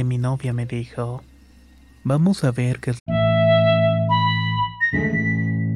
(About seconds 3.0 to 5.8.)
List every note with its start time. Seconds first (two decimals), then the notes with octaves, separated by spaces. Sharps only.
3.08 A1 E5
4.09 B5
4.81 A#6
4.93 D3 G#3 A3 B6
5.10 A1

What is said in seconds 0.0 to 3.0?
mi novia, me dijo, Vamos a ver qué es